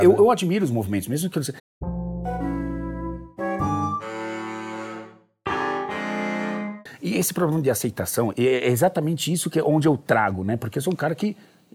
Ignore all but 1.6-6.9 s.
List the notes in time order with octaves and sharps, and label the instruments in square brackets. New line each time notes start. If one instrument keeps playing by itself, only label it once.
[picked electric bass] B1 F3
[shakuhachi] B4 [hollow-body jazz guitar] F#5
[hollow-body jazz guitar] C#4 [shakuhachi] E4
[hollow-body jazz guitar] G3 E4 [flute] C#5 [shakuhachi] G5
[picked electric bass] G2 D#3 G#3 [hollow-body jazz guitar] D3 [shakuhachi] G#5 [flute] D6
[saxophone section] A2 F#3
[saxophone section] F2 G#2 D3 [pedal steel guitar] G4 A4 G#5
[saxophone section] F2 D3 F3 [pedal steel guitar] G#3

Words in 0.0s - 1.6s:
É, eu, eu admiro os movimentos, mesmo que eu,